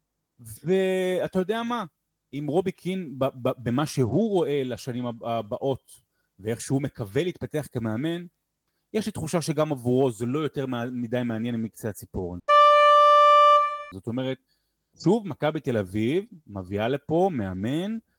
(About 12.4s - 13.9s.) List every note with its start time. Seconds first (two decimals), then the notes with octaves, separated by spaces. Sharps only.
12.49 D5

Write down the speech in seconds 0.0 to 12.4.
ואתה יודע מה, עם רובי קין, במה שהוא רואה לשנים הבאות, ואיך שהוא מקווה להתפתח כמאמן, יש לי תחושה שגם עבורו זה לא יותר מדי מעניין מקצה הציפורן.